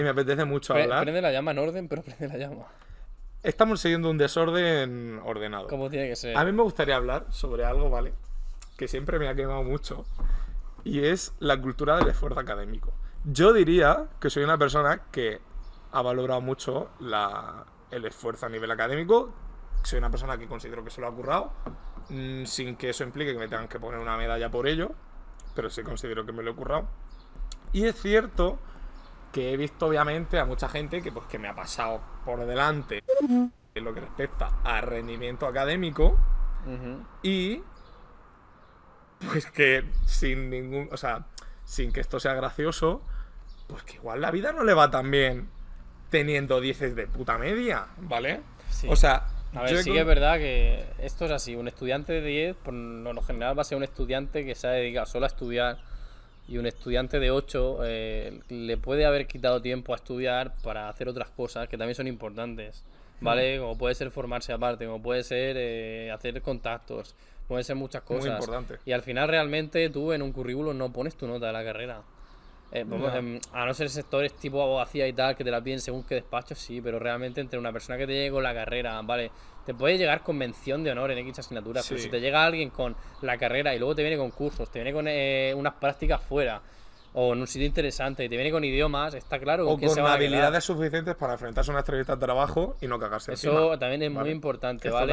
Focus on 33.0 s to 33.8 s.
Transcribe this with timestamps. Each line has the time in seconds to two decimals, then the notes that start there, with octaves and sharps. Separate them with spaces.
33.09 C5
33.15 C#5
33.21 D4
33.28 B3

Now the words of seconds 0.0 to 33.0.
y me apetece mucho Pre- hablar. prende la llama en orden, pero prende la llama. Estamos siguiendo un desorden ordenado. Como tiene que ser. A mí me gustaría hablar sobre algo, ¿vale? Que siempre me ha quemado mucho. Y es la cultura del esfuerzo académico. Yo diría que soy una persona que ha valorado mucho la- el esfuerzo a nivel académico. Soy una persona que considero que se lo ha currado. Mm, sin que eso implique que me tengan que poner una medalla por ello. Pero sí considero que me lo he currado. Y es cierto que he visto obviamente a mucha gente que, pues, que me ha pasado por delante